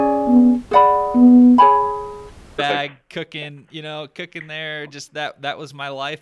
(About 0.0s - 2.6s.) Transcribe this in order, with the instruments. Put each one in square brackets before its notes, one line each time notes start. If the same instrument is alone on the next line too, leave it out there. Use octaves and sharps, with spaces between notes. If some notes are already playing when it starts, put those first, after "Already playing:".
Already playing: [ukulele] C#4 G#4 D5 G#5
[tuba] B3
[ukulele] G#4 D5 F#5 B5
[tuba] B3
[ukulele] G#4 C#5 G#5 B5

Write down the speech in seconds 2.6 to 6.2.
bag cooking you know cooking there. Just that that was my life.